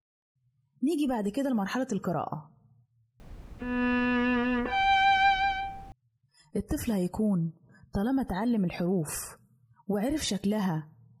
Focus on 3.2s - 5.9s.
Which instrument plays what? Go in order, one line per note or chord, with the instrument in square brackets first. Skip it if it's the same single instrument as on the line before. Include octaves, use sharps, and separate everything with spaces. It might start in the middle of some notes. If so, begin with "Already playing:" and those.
[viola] B3
G5